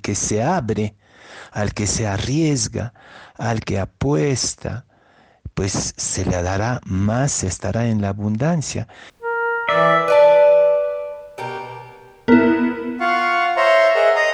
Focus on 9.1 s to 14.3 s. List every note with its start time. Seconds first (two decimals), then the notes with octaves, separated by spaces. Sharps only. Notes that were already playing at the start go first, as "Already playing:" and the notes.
9.23 A#4
9.69 E3 D5 E5
10.08 B4 D5 A5
11.38 B2 G4 A#4
12.28 B3 E4 A#4
13.00 F4 F5 F#5 C#6
13.57 C5 C#5 E5 A#5 C6
13.95 G#4 A#4 D#5 E5 F#5
14.16 D#5 A#5 D#6